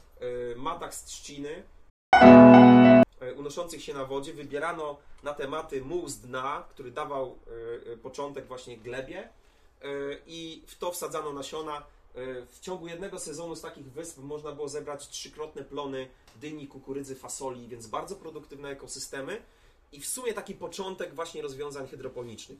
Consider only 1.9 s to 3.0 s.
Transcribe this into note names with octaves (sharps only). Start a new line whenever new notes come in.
F#5
B2 G#3 B3 E5
F#5
E5